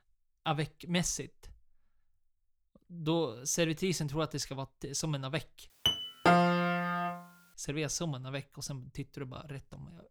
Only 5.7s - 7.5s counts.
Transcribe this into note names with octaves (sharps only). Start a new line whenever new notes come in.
F#7
F3 F5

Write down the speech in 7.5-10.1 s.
Serveras som en avec och sen tittar du bara rätt om